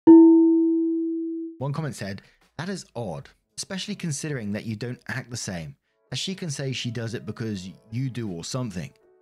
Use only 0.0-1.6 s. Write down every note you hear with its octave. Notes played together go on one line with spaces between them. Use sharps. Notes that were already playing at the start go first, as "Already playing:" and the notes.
E4